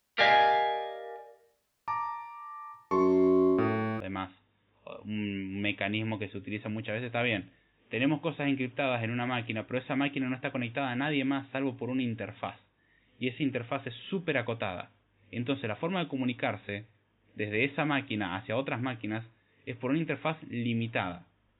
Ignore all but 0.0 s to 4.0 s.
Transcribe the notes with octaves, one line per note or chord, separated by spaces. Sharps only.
G4 A#4 D5 D#5 F5 G#5
A5 A#5 D6
F#2 A5 C6 C#6
A2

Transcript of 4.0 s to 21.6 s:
demás. Un mecanismo que se utiliza muchas veces está bien. Tenemos cosas encriptadas en una máquina, pero esa máquina no está conectada a nadie más salvo por una interfaz. Y esa interfaz es súper acotada. Entonces la forma de comunicarse desde esa máquina hacia otras máquinas es por una interfaz limitada.